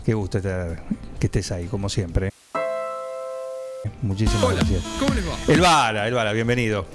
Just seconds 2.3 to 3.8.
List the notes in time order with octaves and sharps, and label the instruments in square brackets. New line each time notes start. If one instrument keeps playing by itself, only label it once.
[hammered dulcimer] C5 E5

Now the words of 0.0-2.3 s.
Qué gusto estar- que estés ahí, como siempre.